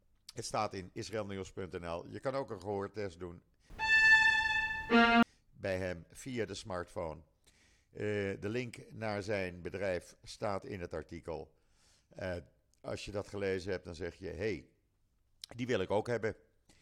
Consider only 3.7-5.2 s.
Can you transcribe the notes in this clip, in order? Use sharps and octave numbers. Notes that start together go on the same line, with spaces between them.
A5
A#3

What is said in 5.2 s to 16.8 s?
bij hem via de smartphone. De link naar zijn bedrijf staat in het artikel. Als je dat gelezen hebt, dan zeg je: hey, die wil ik ook hebben.